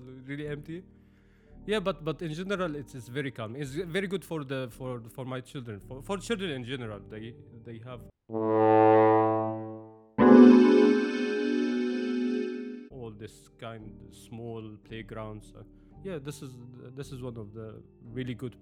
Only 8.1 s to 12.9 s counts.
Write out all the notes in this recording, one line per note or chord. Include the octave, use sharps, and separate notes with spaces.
A2
A3 B3 C4 D4 F#4 G#4